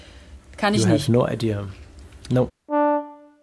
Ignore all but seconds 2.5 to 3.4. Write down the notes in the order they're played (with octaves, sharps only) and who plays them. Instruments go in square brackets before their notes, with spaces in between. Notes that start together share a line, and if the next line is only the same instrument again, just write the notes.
[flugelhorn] D4